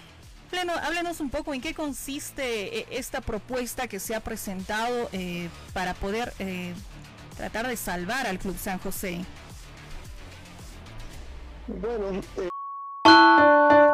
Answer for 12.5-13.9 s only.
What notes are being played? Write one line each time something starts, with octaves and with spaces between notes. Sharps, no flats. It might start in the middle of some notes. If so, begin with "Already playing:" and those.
Already playing: C#6
E4 A5 C#6 F#6
D4
D4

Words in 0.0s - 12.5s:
háblenos un poco en qué consiste eh, esta propuesta que se ha presentado eh, para poder eh, tratar de salvar al Club San José. Bueno,